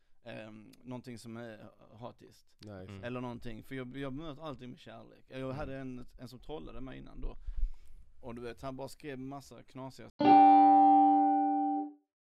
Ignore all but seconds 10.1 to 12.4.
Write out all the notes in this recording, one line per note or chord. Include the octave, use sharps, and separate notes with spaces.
D4 G4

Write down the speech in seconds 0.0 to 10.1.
Um, någonting som är hatiskt. Nej, Mm. Eller någonting, för jag, jag bemöter alltid med kärlek. Jag hade en, en som trollade mig innan då. Och du vet, han bara skrev massa knasiga